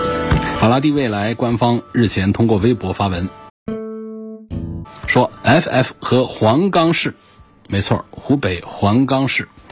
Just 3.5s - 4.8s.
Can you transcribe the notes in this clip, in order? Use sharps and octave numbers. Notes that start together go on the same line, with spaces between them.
A3
G1 E2 A2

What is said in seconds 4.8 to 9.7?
说 FF 和黄冈市，没错，湖北黄冈市。